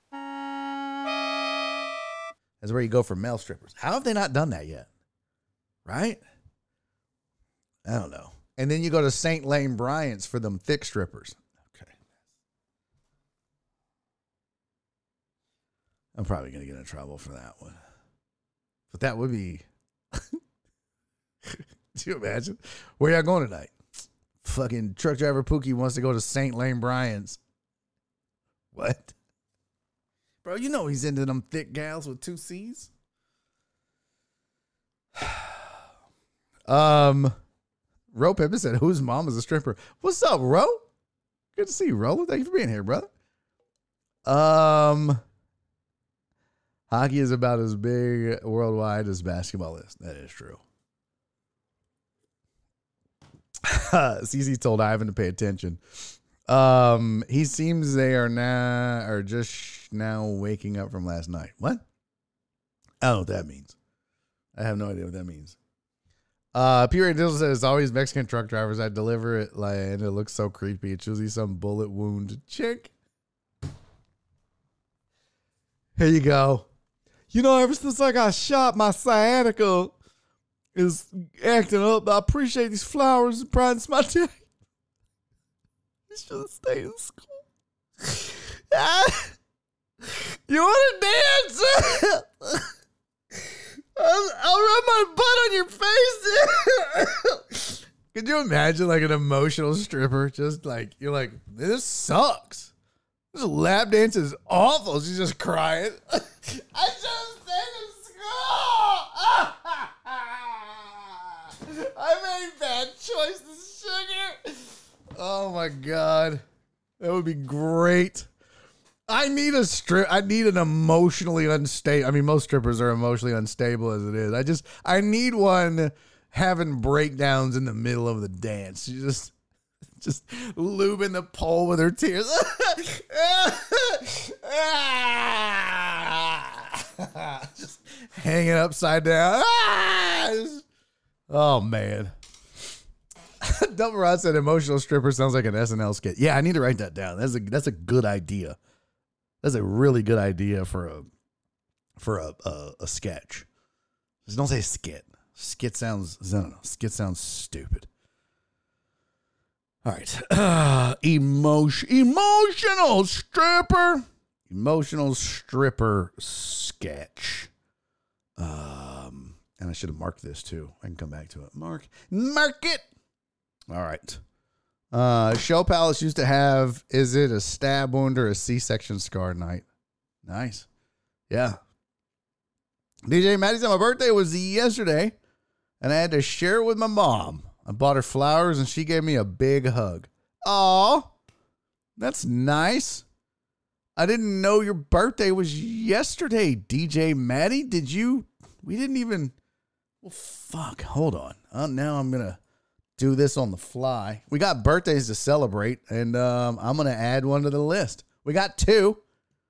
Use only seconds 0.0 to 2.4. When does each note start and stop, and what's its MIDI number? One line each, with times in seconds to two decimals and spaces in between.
0.13 1.94 61
0.13 0.73 82
1.05 2.12 75
1.05 2.30 76
1.05 2.30 86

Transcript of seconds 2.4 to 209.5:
is where you go for male strippers. How have they not done that yet? Right? I don't know. And then you go to St. Lane Bryant's for them thick strippers. I'm probably going to get in trouble for that one. But that would be. Do you imagine? Where y'all going tonight? Fucking truck driver Pookie wants to go to St. Lane Bryant's. What? Bro, you know he's into them thick gals with two C's. um, Ro Pippen said, "Whose mom is a stripper?" What's up, Ro? Good to see you, Ro. Thank you for being here, brother. Um, hockey is about as big worldwide as basketball is. That is true. CC told Ivan to pay attention. Um, he seems they are now are just now waking up from last night. What? I don't know what that means. I have no idea what that means. Uh, P. Randizzle says it's always Mexican truck drivers. I deliver it like, and it looks so creepy. It's usually some bullet wound chick. Here you go. You know, ever since I got shot, my sciatica is acting up. I appreciate these flowers and brightens my day. You should have stayed in school. you want to dance? I'll, I'll rub my butt on your face. Could you imagine like an emotional stripper? Just like you're like, this sucks. This lap dance is awful. She's just crying. I just stayed in school. I made bad choices, sugar. Oh my god, that would be great. I need a strip. I need an emotionally unstable. I mean, most strippers are emotionally unstable as it is. I just, I need one having breakdowns in the middle of the dance. You just, just lubing the pole with her tears. just hanging upside down. Ah! Oh man. Double Rod said emotional stripper sounds like an SNL skit. Yeah, I need to write that down. That's a that's a good idea. That's a really good idea for a for a a, a sketch. Just don't say skit. Skit sounds no, no, no. Skit sounds stupid. All right. Uh, emotion emotional stripper. Emotional stripper sketch. Um and I should have marked this too. I can come back to it. Mark mark it. All right. Uh, Show Palace used to have is it a stab wound or a C section scar night? Nice. Yeah. DJ Maddie said my birthday was yesterday and I had to share it with my mom. I bought her flowers and she gave me a big hug. Aw, that's nice. I didn't know your birthday was yesterday, DJ Maddie. Did you? We didn't even. Well, fuck. Hold on. Uh, now I'm going to do this on the fly. We got birthdays to celebrate, and um, I'm going to add one to the list. We got two.